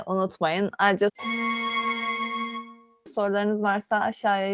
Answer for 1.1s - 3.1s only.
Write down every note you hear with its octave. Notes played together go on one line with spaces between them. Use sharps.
A#3 C#6 C7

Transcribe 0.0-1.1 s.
unutmayın. Ayrıca